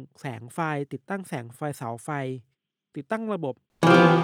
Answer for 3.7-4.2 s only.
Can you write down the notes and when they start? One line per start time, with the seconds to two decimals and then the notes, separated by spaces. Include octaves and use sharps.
3.83 E3
3.87 F3
3.90 G4
3.94 B3